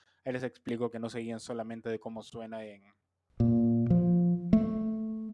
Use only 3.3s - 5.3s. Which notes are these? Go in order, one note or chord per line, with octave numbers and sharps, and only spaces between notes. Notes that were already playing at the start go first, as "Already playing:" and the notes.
A#2
F3
A3